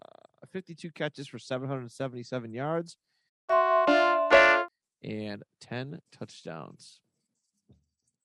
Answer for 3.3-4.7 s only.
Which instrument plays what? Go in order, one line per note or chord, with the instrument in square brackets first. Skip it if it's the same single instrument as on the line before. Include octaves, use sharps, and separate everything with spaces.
[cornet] F#4 [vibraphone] E5 C6
[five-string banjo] D4 [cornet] F4
[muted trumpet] D4 [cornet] F4 [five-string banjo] A4 C#5 E5